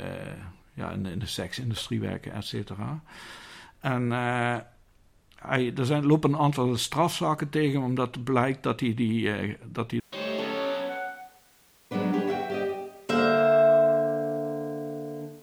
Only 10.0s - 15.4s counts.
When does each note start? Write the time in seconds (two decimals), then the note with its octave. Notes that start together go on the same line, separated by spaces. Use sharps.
10.13 G3 A3 D#4 C5 C#5
10.38 F#3 B3 C#4 A4 D#5
10.88 F#5
11.91 F#3 G#3 B3 D4 B4
12.13 D4 G4 C#5
12.27 F#4 E5 F#5 G5
12.50 G4 D5 D#5
13.09 D3 A#3 C5 E5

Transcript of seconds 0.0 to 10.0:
ja, in, in, de seksindustrie werken, et cetera. En hij, er zijn, lopen een aantal strafzaken tegen, omdat blijkt dat hij, die, dat hij